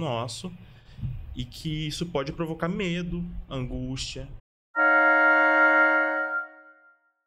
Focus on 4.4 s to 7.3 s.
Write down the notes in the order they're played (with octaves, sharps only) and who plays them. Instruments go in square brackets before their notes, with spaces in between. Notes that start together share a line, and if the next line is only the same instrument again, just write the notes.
[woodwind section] D#4 C#5 F5 F#5 A#5 F6